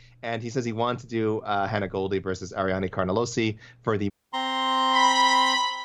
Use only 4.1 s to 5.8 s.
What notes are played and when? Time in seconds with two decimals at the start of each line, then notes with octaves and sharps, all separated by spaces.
4.33 C4 A#5 C6
4.93 B5